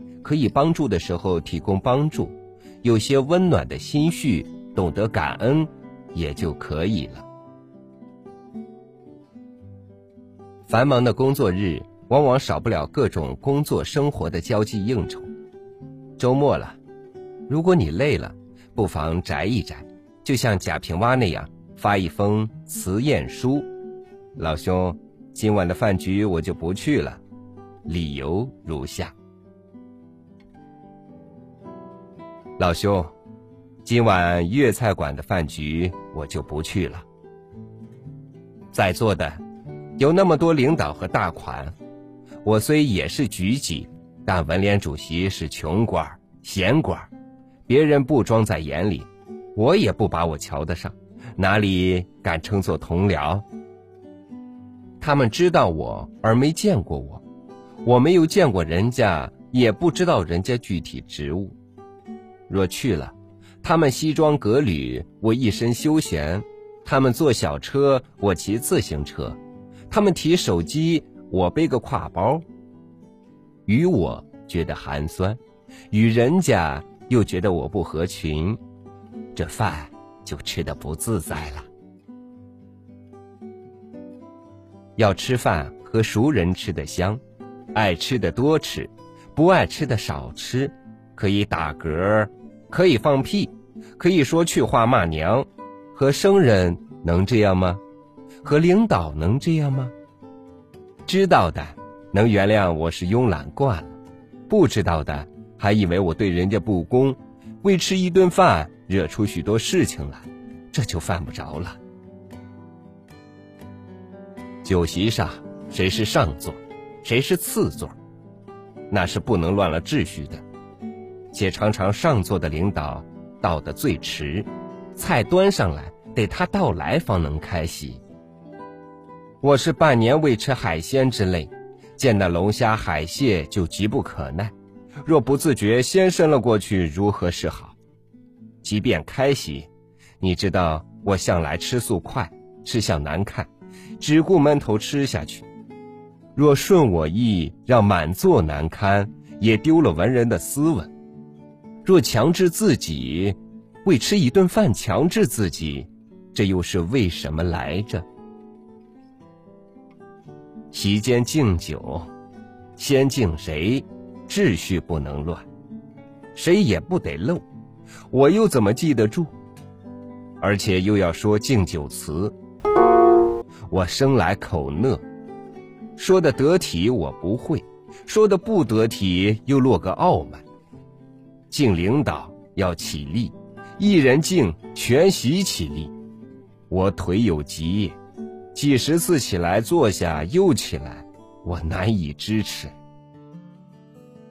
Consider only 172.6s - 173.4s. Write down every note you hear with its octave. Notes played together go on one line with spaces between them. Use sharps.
G#4
F3 A#3 F4 F#4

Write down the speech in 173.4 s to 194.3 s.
我生来口讷，说的得体我不会，说的不得体又落个傲慢。敬领导要起立，一人敬全席起立，我腿有疾，几十次起来坐下又起来。我难以支持。